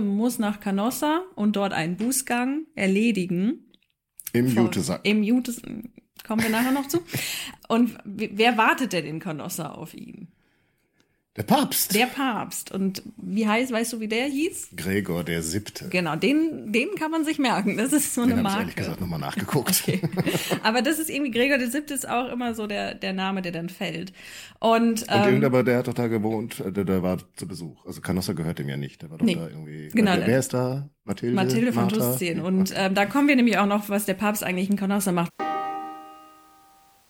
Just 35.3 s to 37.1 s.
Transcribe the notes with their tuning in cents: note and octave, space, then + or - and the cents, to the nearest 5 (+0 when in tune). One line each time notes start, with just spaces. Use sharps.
D#4 +0 G4 +0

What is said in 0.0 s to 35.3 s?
muss nach Canossa und dort einen Bußgang erledigen. Im Jutesack. Im Jutes, kommen wir nachher noch zu. Und wer wartet denn in Canossa auf ihn? Der Papst. Der Papst. Und wie heißt, weißt du, wie der hieß? Gregor der Siebte. Genau, den, den kann man sich merken. Das ist so Den eine habe ich Marke. ehrlich gesagt nochmal nachgeguckt. Okay. Aber das ist irgendwie, Gregor der Siebte ist auch immer so der, der Name, der dann fällt. Und, Und ähm, irgend, aber der hat doch da gewohnt, äh, der, der war zu Besuch. Also Canossa gehört dem ja nicht. Der war doch Nee. da irgendwie. Genau, wer ist da? Mathilde? Mathilde von? Justine. Und ähm, da kommen wir nämlich auch noch, was der Papst eigentlich in Canossa macht,